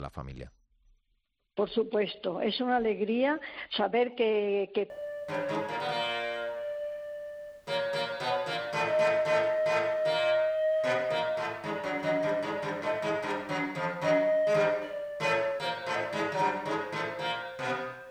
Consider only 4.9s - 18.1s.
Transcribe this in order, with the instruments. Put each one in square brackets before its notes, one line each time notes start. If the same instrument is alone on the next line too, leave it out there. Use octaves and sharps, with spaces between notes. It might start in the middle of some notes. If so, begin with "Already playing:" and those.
Already playing: [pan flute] D5
[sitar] G2 G3 [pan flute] C#5
[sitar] G#2 G#3
[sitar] A#2 A#3 [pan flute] D5
[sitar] B3
A#2 A#3
[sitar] A#2 A#3 [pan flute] C#5
[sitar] A#2 A#3
[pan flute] C#5
[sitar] B2 B3 [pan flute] C5
[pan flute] C#5
[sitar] A#2 A#3 [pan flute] D5
[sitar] A2 A3
[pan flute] D#5
[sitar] A2 A3
[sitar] A2 A3 [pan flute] D#5
[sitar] A2 A3
A#2 A#3
B2 B3
A#2 A#3
A2 A3
[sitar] G#2 G#3 [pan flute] D5
[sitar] F#2 F#3
[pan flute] D5
[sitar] F#2 F#3 [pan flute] D#5
[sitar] G2 G3
[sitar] G#2 G#3 [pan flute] D5
[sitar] G2 G3
[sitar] A2 A3 [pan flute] D#5
[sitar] G#2 G#3
G2 G3
F#2 F#3
F2 F3
[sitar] F#2 F#3 [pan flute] D#5
[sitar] G#3
G2 G3
[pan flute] D5
[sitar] A2 A3 [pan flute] C#5
[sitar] A#2 A#3 [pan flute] C5
[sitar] A2 A3
[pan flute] D#5
D5
[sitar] G#2 G#3
F#3
[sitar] G2 G3 [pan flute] D5
[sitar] G#2 G#3
[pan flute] C5
[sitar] A2 A3
[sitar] A#2 A#3 [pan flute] C5
[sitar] B2 B3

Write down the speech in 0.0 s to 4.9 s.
la familia. Por supuesto, es una alegría saber que,